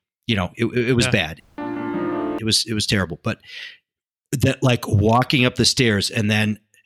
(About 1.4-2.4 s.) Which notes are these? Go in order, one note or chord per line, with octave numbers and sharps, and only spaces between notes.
A#2 D4
A#2 D4
F3 D#4
A3 D4